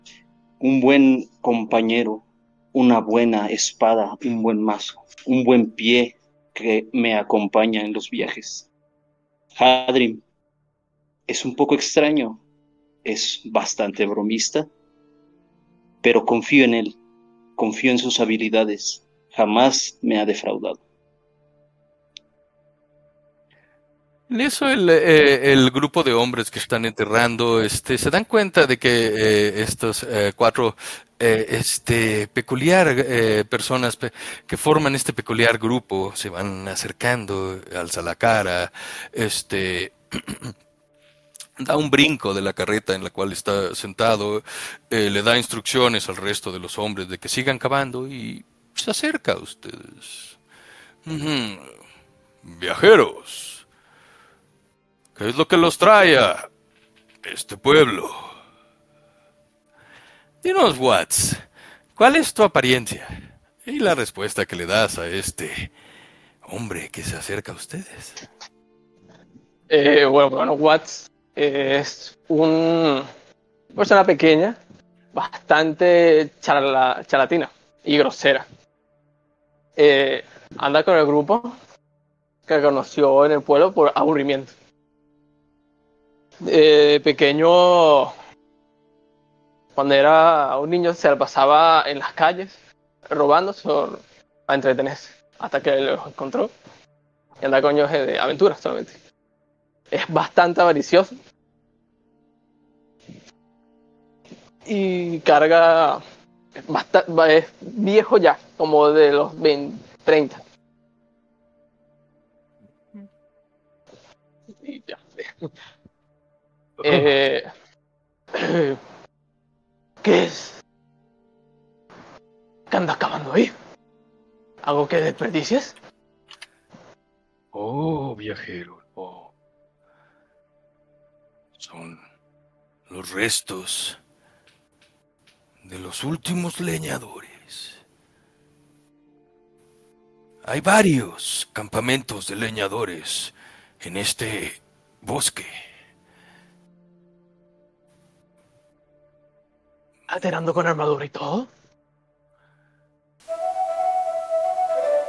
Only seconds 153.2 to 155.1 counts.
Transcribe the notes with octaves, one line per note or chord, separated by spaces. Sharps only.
E5
F#5
F#5
E5
F#5
E5
E5
F#5
F#5
E5
C5
D5